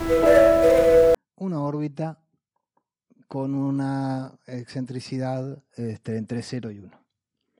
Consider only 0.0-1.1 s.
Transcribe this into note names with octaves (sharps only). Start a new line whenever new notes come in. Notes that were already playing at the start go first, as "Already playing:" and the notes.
Already playing: E4 E5
B4
E4 D5 E5
C#5
B4
C5
B4